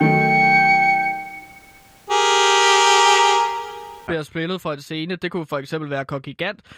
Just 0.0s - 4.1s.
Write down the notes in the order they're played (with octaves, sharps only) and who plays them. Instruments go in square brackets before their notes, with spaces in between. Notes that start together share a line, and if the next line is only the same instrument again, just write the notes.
[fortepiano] D#3 F#3 A3 [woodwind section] G5 [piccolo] C#7
[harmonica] G4 G#4 A#4